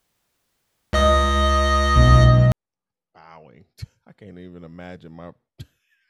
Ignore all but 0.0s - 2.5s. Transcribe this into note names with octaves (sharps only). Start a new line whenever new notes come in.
C#2 D#5 D#6
B1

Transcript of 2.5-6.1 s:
bowing. I can't even imagine my